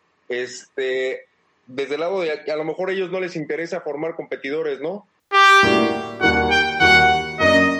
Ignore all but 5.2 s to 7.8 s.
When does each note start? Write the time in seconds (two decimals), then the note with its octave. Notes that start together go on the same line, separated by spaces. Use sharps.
5.33 G4
5.63 A2 G3 A#3 D4 F#4
6.21 D#2 D#3 G3 A#3 F#4 F#5
6.51 G5
6.80 D#2 D#3 G3 A#3 F#4 F#5
7.40 F#2 F#3 A#3 D4 D#5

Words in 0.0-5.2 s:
este, desde el lado de a lo mejor a ellos no les interesa formar competidores, ¿no?